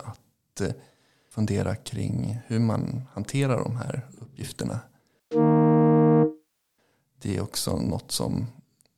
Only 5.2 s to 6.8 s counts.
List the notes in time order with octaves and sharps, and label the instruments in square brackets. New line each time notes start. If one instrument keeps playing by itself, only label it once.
[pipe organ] D#3 A#3